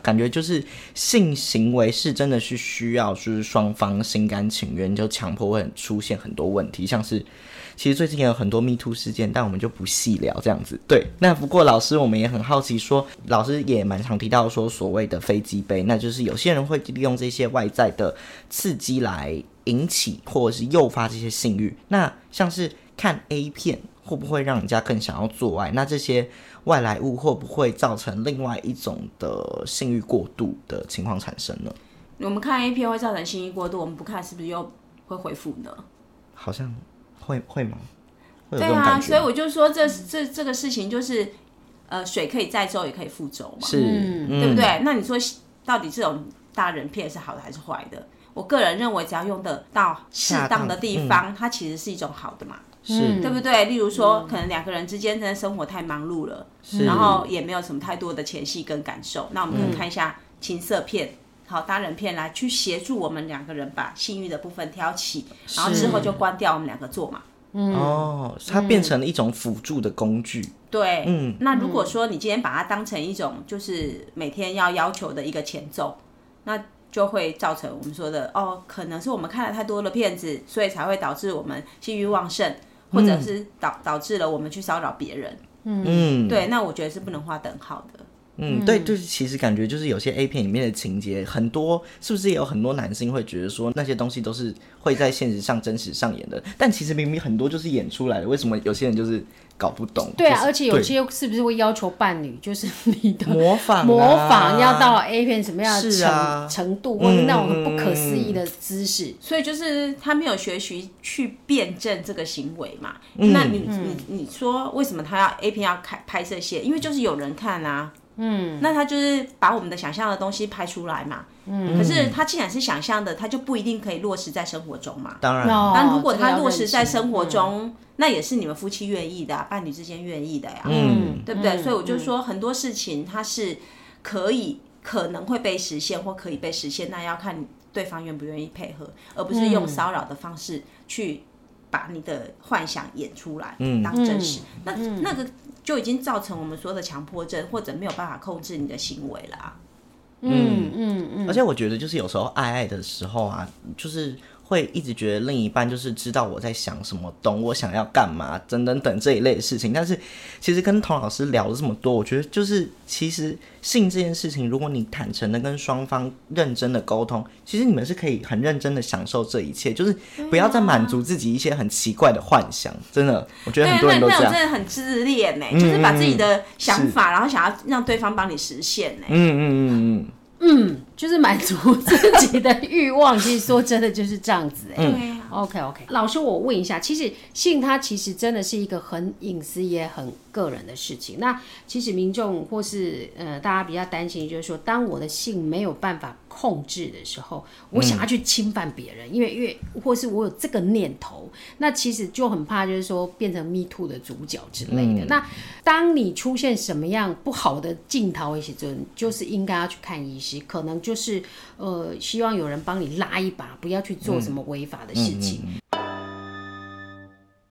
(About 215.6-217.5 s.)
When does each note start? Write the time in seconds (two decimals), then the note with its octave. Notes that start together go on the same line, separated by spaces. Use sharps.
215.73 G2 E4 D#6 A6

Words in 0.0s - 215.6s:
感觉就是性行为是真的是需要，就是双方心甘情愿，就强迫会出现很多问题，像是。其实最近也有很多 Me Too 事件，但我们就不细聊这样子。对，那不过老师我们也很好奇说，说老师也蛮常提到说所谓的飞机杯，那就是有些人会利用这些外在的刺激来引起或者是诱发这些性欲。那像是看 A 片会不会让人家更想要做爱？那这些外来物会不会造成另外一种的性欲过度的情况产生呢？我们看 A 片会造成性欲过度，我们不看是不是又 会恢复呢？好像。会会吗？会对啊，所以我就说这这这个事情就是，呃，水可以载舟，也可以覆舟嘛，是，嗯、对不对？那你说到底这种大人片是好的还是坏的？我个人认为，只要用得到适当的地方，嗯、它其实是一种好的嘛，是，对不对？例如说，可能两个人之间真的生活太忙碌了，是然后也没有什么太多的前戏跟感受，那我们可以看一下情色片。嗯好，搭人片来去协助我们两个人把性欲的部分挑起，然后之后就关掉，我们两个做嘛。嗯，哦，它变成了一种辅助的工具。对，嗯。那如果说你今天把它当成一种就是每天要要求的一个前奏，那就会造成我们说的哦，可能是我们看了太多的片子，所以才会导致我们性欲旺盛，或者是导导致了我们去骚扰别人。嗯，对，那我觉得是不能划等号的。嗯，对，就是其实感觉就是有些 A 片里面的情节很多，是不是也有很多男性会觉得说那些东西都是会在现实上真实上演的？但其实明明很多就是演出来的，为什么有些人就是搞不懂？对啊，就是、而且有些是不是会要求伴侣就是 你的模仿、啊、模仿要到 A 片什么样的程、啊、程度，或者那种不可思议的姿势、嗯？所以就是他没有学习去辩证这个行为嘛？嗯、那你你你说为什么他要 A 片要开拍摄线？因为就是有人看啊。嗯，那他就是把我们的想象的东西拍出来嘛。嗯，可是他既然是想象的，他就不一定可以落实在生活中嘛。当然，但如果他落实在生活中，嗯、那也是你们夫妻愿意的、啊，伴侣之间愿意的呀。嗯，对不对？嗯、所以我就说很多事情它是可以可能会被实现或可以被实现，那要看对方愿不愿意配合，而不是用骚扰的方式去把你的幻想演出来，嗯，当真实。那那个。就已经造成我们说的强迫症，或者没有办法控制你的行为了啊。嗯嗯嗯。而且我觉得，就是有时候爱爱的时候啊，就是。会一直觉得另一半就是知道我在想什么，懂我想要干嘛，等等等这一类的事情。但是其实跟童老师聊了这么多，我觉得就是其实性这件事情，如果你坦诚的跟双方认真的沟通，其实你们是可以很认真的享受这一切，就是不要再满足自己一些很奇怪的幻想。真的，我觉得很多人都这样。真的很自恋呢，就是把自己的想法，然后想要让对方帮你实现呢。嗯嗯嗯嗯。嗯，就是满足自己的欲望。其实说真的就是这样子哎、欸。对、嗯、OK OK，老师，我问一下，其实性它其实真的是一个很隐私也很个人的事情。那其实民众或是呃大家比较担心，就是说，当我的性没有办法控制的时候，我想要去侵犯别人，嗯、因为因为或是我有这个念头，那其实就很怕，就是说变成 Me Too 的主角之类的。嗯、那当你出现什么样不好的镜头，一些就就是应该要去看医师。可能就是呃，希望有人帮你拉一把，不要去做什么违法的事情。